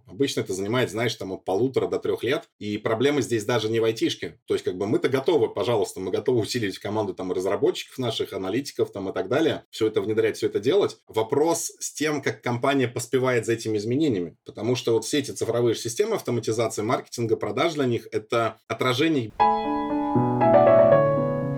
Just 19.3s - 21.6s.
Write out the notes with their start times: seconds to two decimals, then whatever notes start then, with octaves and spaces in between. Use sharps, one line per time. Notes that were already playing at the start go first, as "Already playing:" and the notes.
19.40 A3 G#5 B5
19.65 D4
19.90 D4
20.15 B2
20.41 A2 E5 G#5
20.53 D5 F#5
20.66 A2 C#5 E5
20.79 D5
20.92 D3 C#5
21.17 B3
21.42 C#3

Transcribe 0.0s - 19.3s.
Обычно это занимает, знаешь, там от полутора до трех лет. И проблема здесь даже не в айтишке. То есть, как бы мы-то готовы, пожалуйста, мы готовы усилить команду там разработчиков наших, аналитиков там и так далее. Все это внедрять, все это делать. Вопрос с тем, как компания поспевает за этими изменениями. Потому что вот все эти цифровые системы автоматизации маркетинга, продаж для них– это отражение их